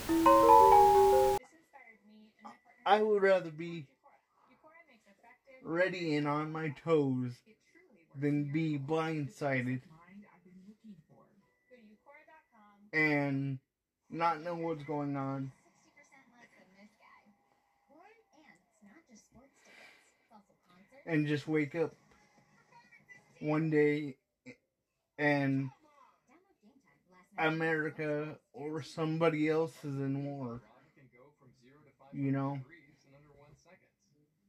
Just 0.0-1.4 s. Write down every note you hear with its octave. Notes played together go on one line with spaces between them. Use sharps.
E4
C#5 A#5 C6
A#4
A5 B5
G4
G#5 A#5
G4
G4
C5